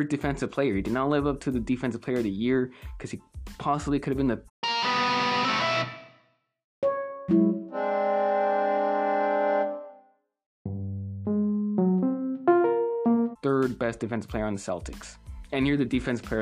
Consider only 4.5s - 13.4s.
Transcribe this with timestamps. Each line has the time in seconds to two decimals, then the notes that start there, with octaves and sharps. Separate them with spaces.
4.64 A#3 A#4
4.82 G3 B3
5.44 A3 C4
5.59 B2 E4
6.83 C#5
7.28 F#3 G#3 E4
7.71 G#3 C4 D4
10.66 G2
11.27 G#3
11.78 F#3
12.03 C4
12.48 F4
12.64 A#4
13.06 A#3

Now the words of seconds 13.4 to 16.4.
third best defensive player on the Celtics. And you're the defensive player